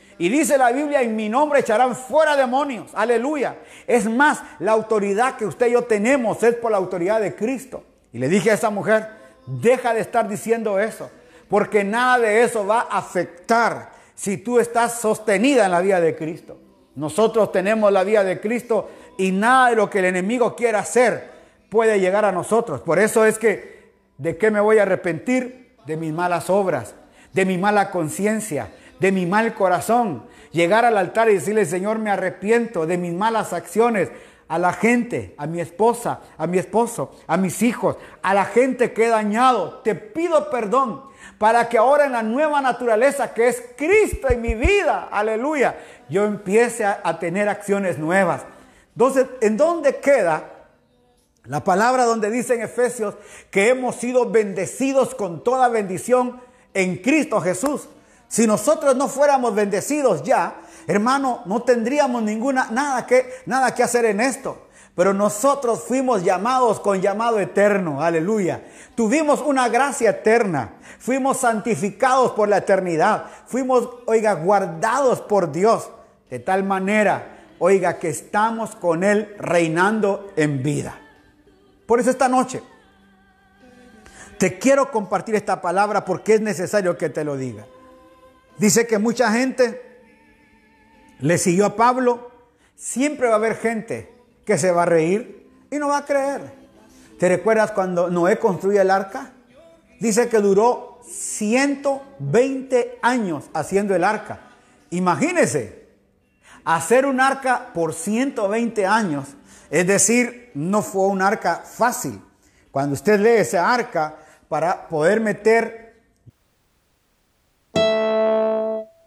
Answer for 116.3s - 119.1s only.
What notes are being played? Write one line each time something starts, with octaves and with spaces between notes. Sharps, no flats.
A3 E5